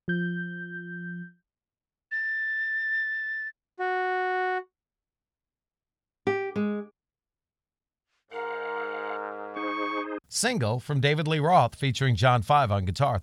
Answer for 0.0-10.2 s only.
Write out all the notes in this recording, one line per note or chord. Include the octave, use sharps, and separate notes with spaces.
F3 G6
A6
F#4
G4
G#3
G#2 A#4 F5 F#5
D#4 G#4 C5 C#6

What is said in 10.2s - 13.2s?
single from David Lee Roth featuring John Five on guitar.